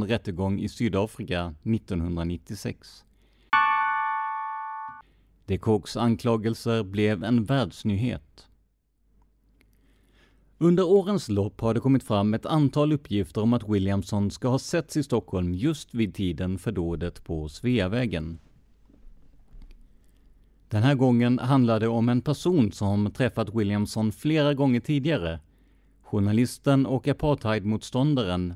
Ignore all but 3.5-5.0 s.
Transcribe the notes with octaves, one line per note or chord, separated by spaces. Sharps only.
A5 C#6 D6 F#6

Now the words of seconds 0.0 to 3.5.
rättegång i Sydafrika 1996.